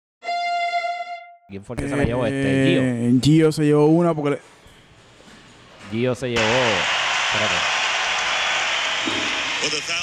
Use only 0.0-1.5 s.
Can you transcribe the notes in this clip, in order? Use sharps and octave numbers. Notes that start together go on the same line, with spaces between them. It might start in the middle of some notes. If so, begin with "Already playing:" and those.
F5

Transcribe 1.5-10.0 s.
¿Quién fue el que se la llevó? Este, Gio. Eh, Gio se llevó una porque le- Gio se llevó... espérate.